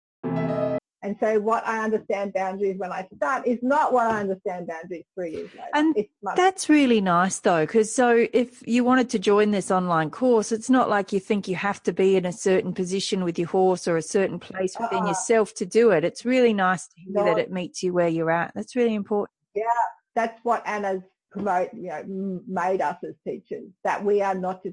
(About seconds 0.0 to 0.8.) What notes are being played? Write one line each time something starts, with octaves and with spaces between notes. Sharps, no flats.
C3 E3 A3
E5
D#5
D#5